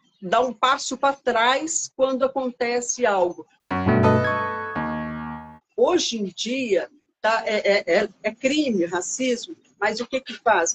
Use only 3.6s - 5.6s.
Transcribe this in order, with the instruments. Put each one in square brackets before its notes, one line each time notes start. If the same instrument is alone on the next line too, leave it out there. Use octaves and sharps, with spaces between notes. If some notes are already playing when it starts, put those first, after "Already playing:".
[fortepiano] F#2
[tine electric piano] G2 B2 A3
[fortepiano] A4 B4 D#5
[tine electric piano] C#6 G#6
[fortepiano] D#2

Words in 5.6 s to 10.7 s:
Hoje em dia, tá, é, é, é, é crime, racismo, mas o que que faz?